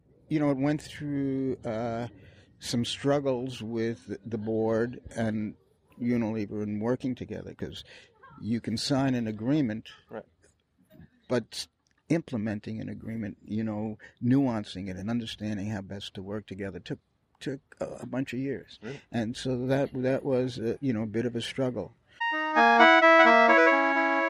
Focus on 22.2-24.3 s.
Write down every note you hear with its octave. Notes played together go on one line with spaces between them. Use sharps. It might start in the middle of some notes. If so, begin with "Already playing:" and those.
Already playing: A#5
D#4
A#3 G#5
E4 F#5
E4 E5
F#5
A#3 E5
E4 C#5
B4
C#5
C#4
E4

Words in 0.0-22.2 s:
you know it went through uh, some struggles with the board and Unilever in working together because you can sign an agreement, Right. but implementing an agreement, you know, nuancing it and understanding how best to work together took took a bunch of years, and so that that was uh, you know a bit of a struggle,